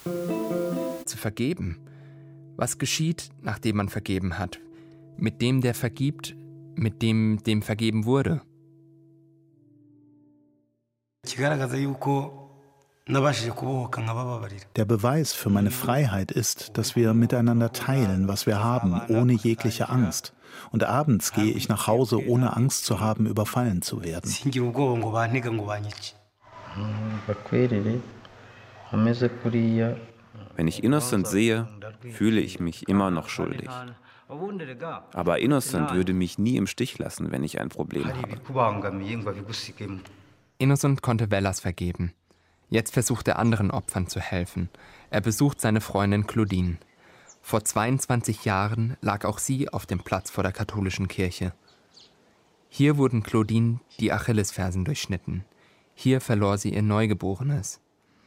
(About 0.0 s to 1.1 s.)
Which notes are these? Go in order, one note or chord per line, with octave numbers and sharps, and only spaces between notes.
F3
A3 E4
F3
C4 E4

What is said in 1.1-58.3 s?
zu vergeben? Was geschieht, nachdem man vergeben hat? Mit dem, der vergibt, mit dem dem vergeben wurde. Der Beweis für meine Freiheit ist, dass wir miteinander teilen, was wir haben, ohne jegliche Angst. Und abends gehe ich nach Hause, ohne Angst zu haben, überfallen zu werden. Wenn ich Innocent sehe, fühle ich mich immer noch schuldig. Aber Innocent würde mich nie im Stich lassen, wenn ich ein Problem habe. Innocent konnte Vellas vergeben. Jetzt versucht er anderen Opfern zu helfen. Er besucht seine Freundin Claudine. Vor 22 Jahren lag auch sie auf dem Platz vor der katholischen Kirche. Hier wurden Claudine die Achillesfersen durchschnitten. Hier verlor sie ihr Neugeborenes.